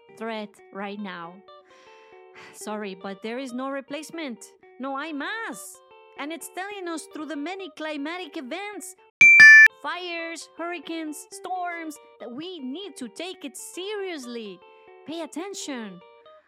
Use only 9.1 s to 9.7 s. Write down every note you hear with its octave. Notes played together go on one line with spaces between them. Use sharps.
D7
A6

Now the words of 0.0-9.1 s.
threat right now. Sorry, but there is no replacement. No hay más. And it's telling us through the many climatic events,